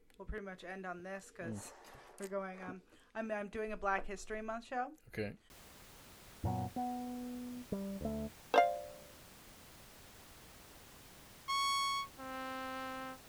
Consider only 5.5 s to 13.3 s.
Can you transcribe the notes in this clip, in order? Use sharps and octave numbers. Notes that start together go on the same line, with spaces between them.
F#2 A#2 F#3 B3
B3
G3
D2 A3
C5 D5 F5
C#6
C4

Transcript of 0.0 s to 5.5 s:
we'll pretty much end on this because we're going. Um, I'm I'm doing a Black History Month show, Okay.